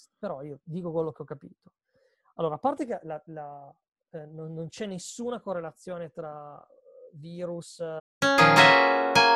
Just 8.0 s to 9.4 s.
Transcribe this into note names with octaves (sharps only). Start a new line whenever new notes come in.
C#4
A#2 D#3 F3 F4 G#4
A#3 C#4 F4 F#4 B4 E5
A#3 G#5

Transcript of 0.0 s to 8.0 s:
però io dico quello che ho capito. Allora, a parte che la, la, eh, non, non, c'è nessuna correlazione tra virus